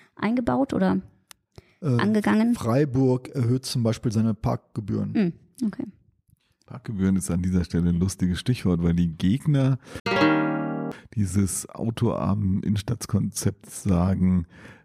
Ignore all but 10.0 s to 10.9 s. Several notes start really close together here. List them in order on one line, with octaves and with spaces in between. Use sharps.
A#3 G3 C#4 D#3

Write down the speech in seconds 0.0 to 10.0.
eingebaut oder äh, angegangen? Freiburg erhöht zum Beispiel seine Parkgebühren. Hm, okay. Parkgebühren ist an dieser Stelle ein lustiges Stichwort, weil die Gegner